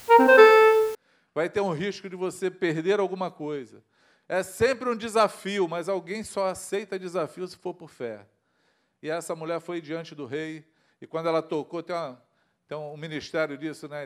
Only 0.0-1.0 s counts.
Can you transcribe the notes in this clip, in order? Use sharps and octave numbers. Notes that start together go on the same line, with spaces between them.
A#4
C4
C5
A4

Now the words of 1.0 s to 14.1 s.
vai ter um risco de você perder alguma coisa. É sempre um desafio, mas alguém só aceita desafio se for por fé. E essa mulher foi diante do rei, e quando ela tocou, tem, uma, tem um ministério disso, né?